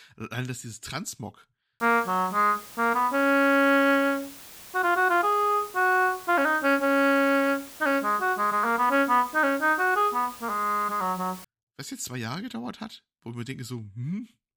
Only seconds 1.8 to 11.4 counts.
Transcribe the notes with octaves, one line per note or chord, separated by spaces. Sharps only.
A#3
F#3
G#3
A#3
B3
C#4
F#4
F4
F#4
F4
G#4
F#4
F4
C#4
D#4
C#4
C#4
D#4
C#4
G#3
F#4
G#3
G#3
A#3
B3
C#4
B3
D#4
C#4
D#4
F#4
G#4
B3
A#3
G#3
G#3
F#3
F#3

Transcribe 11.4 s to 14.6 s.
was jetzt zwei Jahre gedauert hat, wo ich mir denke so, hm,